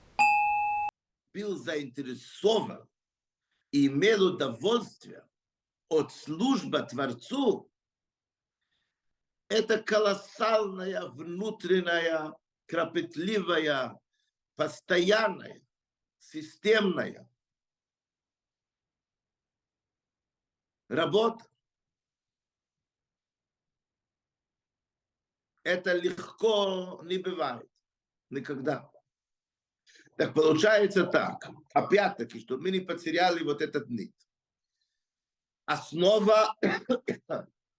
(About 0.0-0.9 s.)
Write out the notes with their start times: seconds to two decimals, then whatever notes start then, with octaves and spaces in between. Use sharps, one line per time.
0.19 G#5 E7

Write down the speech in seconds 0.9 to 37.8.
был заинтересован и имел удовольствие от службы Творцу, это колоссальная внутренняя, кропотливая, постоянная, системная работа. Это легко не бывает. Никогда. Так получается так. Опять-таки, чтобы мы не потеряли вот этот нит. Основа